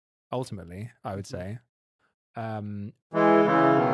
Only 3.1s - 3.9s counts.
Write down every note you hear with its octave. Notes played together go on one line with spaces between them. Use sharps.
E3 G#3
C#3 E3
B2 D#3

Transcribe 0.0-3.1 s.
ultimately i would say um